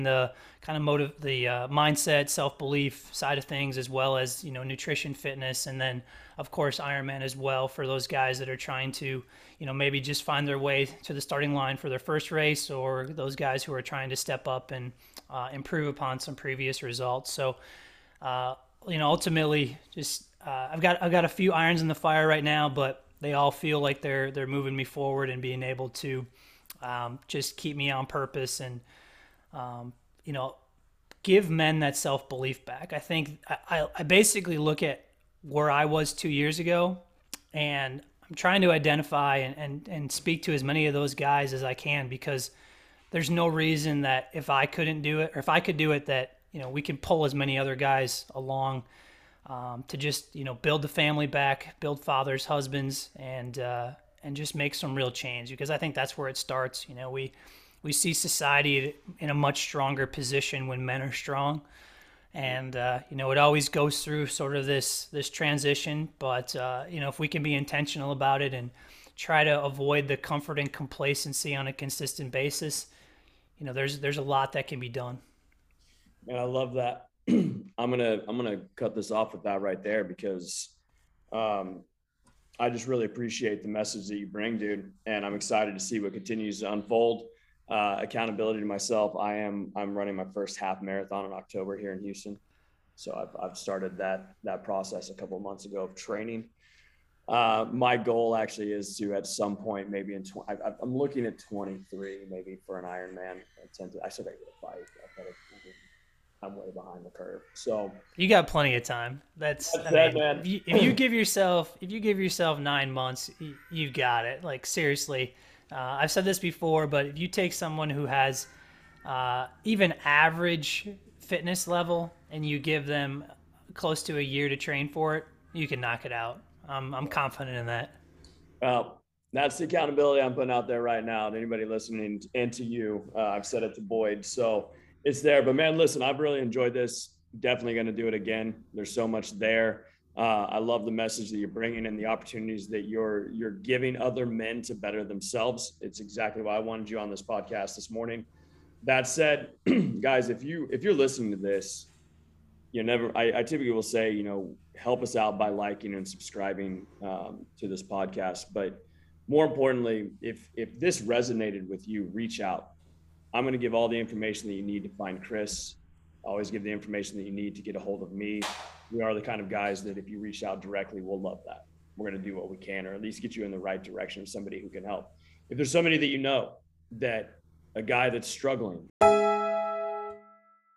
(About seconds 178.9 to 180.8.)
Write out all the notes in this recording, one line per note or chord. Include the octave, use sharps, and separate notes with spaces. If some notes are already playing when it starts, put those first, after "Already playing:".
G#3 E5 G#5